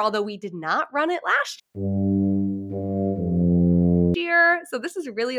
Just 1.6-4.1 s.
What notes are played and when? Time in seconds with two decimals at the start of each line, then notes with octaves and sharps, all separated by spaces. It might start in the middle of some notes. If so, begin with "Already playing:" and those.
1.76 G2
2.71 G2
3.17 F2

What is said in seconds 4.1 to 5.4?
year. So this is really